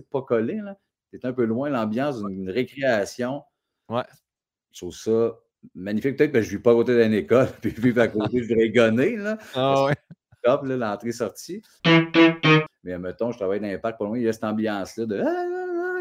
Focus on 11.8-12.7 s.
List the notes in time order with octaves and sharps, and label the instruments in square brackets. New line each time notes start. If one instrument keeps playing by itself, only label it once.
[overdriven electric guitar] E3
E3
D#3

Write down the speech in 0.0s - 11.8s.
sais, pas collé, là. C'est un peu loin, l'ambiance d'une récréation. Ouais. Je trouve ça magnifique. Peut-être que je ne vis pas à côté d'une école, puis je vis à côté, je vais gonner, là. Ah ouais. Hop, l'entrée-sortie.